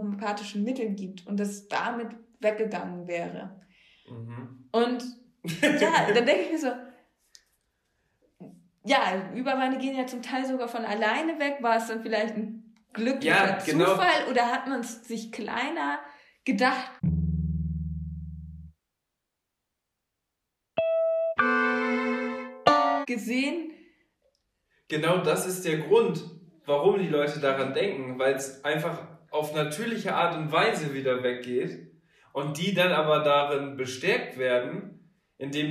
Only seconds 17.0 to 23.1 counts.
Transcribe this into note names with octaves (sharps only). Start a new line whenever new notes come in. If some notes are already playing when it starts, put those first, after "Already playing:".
D#2 D#3 F3
E5
B3 A4 C5 D6 F#6 G6
C#4 D4 D5 F5 F#5 A#5